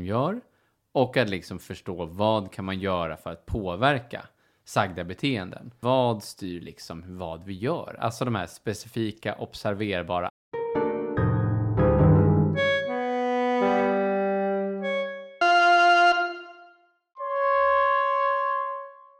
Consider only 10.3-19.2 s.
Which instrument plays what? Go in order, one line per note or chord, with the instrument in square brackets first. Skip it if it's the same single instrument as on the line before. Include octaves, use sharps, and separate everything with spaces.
[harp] A#4
A3 A#3 D4 F#4 A4 D5
F1 A2 D#6 G6 G#6 A#6
D2 G3 G#3 E4 D#6 G#6
G2 D#3 C4 D4 E4 F#4
G3 G#3
[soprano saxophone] C#5
B3
[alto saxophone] G3
[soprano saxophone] C#5
[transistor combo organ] F4 F5
[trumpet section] C#5 C6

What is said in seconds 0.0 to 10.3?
gör och att liksom förstå vad kan man göra för att påverka sagda beteenden. Vad styr liksom vad vi gör? Alltså de här specifika observerbara